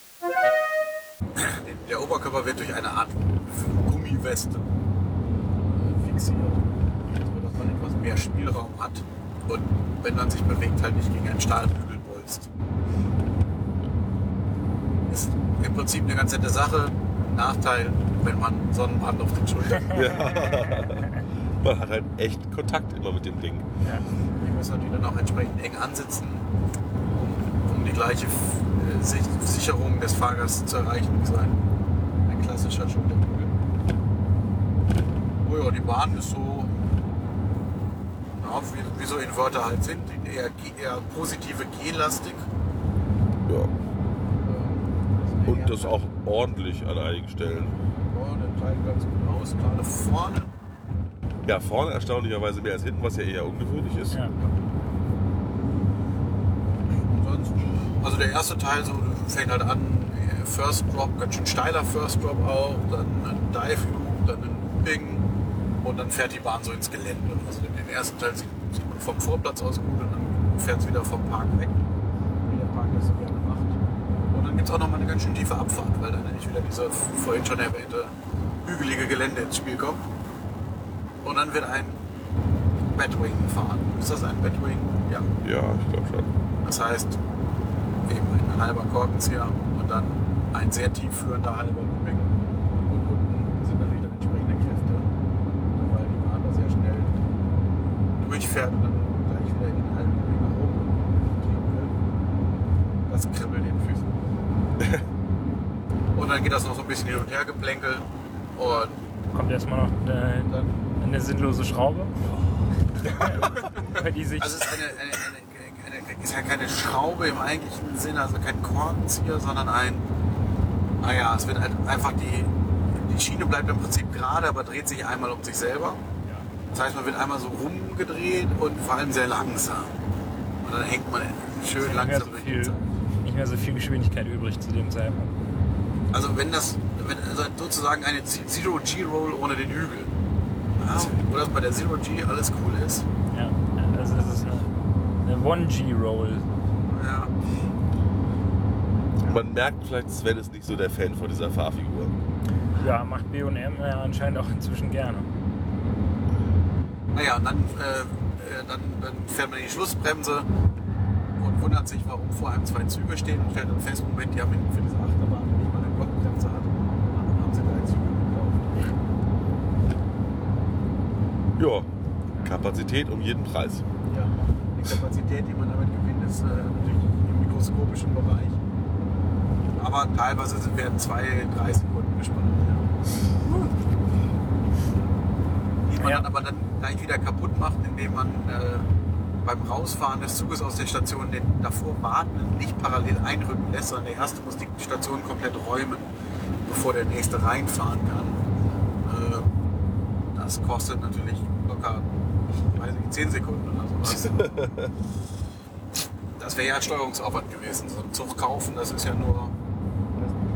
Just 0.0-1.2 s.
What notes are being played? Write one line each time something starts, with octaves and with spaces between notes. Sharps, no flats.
F4
C5
F#5
D#5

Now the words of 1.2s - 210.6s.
der Oberkörper wird durch eine Art Gummiweste äh, fixiert, sodass man etwas mehr Spielraum hat und wenn man sich bewegt, halt nicht gegen einen Stahlbügel bolzt. Ist im Prinzip eine ganz nette Sache. Nachteil, wenn man Sonnenbrand auf den Schultern hat. ja. Man hat halt echt Kontakt immer mit dem Ding. Ja. Die müssen natürlich dann auch entsprechend eng ansitzen, um, um die gleiche äh, Sich- Sicherung des Fahrgasts zu erreichen wie so ein, ein klassischer Schulterbügel. Oh ja, die Bahn ist so, ja, wie, wie so Inverter halt sind, eher, eher positive G-lastig. Ja. Und das auch ordentlich an einigen Stellen. Ja, der Teil ganz gut aus, gerade vorne. Ja, vorne erstaunlicherweise mehr als hinten, was ja eher ungewöhnlich ist. Ja. Sonst, also der erste Teil so fängt halt an, äh, First Drop, ganz schön steiler First Drop auch, dann ein Dive Loop, dann ein Looping und dann fährt die Bahn so ins Gelände. Also den ersten Teil sieht, man vom Vorplatz aus gut und dann fährt es wieder vom Park weg, wie der Park das so gerne macht. Und dann gibt es auch nochmal eine ganz schön tiefe Abfahrt, weil dann nämlich wieder dieser vorhin schon erwähnte hügelige Gelände ins Spiel kommt. Und dann wird ein Batwing gefahren. Ist das ein Batwing? Ja. Ja, ich glaube schon. Das heißt, eben ein halber Korkenzieher und dann ein sehr tief führender halber Looping. durchfährt und dann gleich wieder in den halben Weg nach oben. Ne? Das kribbelt in den Füßen. und dann geht das noch so ein bisschen hin und her geplänkel. Und kommt erstmal noch eine, eine sinnlose Schraube. Bei die sich also es ist, eine, eine, eine, ist ja keine Schraube im eigentlichen Sinne, also kein Korkenzieher, sondern ein, ah naja, es wird halt einfach die, die Schiene bleibt im Prinzip gerade, aber dreht sich einmal um sich selber. Das heißt, man wird einmal so rum rumgedreht und vor allem sehr langsam. Und dann hängt man schön langsam so viel, nicht mehr so viel Geschwindigkeit übrig zu dem Zeitpunkt. Also wenn das, wenn also sozusagen eine Zero-G-Roll ohne den Hügel. Ja, wo das bei der Zero-G alles cool ist. Ja, also das ist eine, eine 1G-Roll. Ja. Man merkt vielleicht, Sven ist nicht so der Fan von dieser Fahrfigur. Ja, macht B&M ja anscheinend auch inzwischen gerne. Naja, und dann, äh, äh, dann, dann fährt man die Schlussbremse und wundert sich, warum vor einem zwei Züge stehen und stellt dann fest, Moment, die haben hinten für diese Achterbahn nicht mal eine Blockbremse hat. Dann haben sie drei Züge gekauft. Ja, Kapazität um jeden Preis. Ja. Die Kapazität, die man damit gewinnt, ist äh, natürlich im mikroskopischen Bereich. Aber teilweise werden zwei, drei Sekunden gespart. Ja. Die man Ja. dann aber dann gleich wieder kaputt macht, indem man äh, beim Rausfahren des Zuges aus der Station den davor Wartenden nicht parallel einrücken lässt, sondern der erste muss die Station komplett räumen, bevor der nächste reinfahren kann. Äh, das kostet natürlich locker, weiß nicht, 10 Sekunden oder sowas. Das wäre ja ein Steuerungsaufwand gewesen. So einen Zug kaufen, das ist ja nur.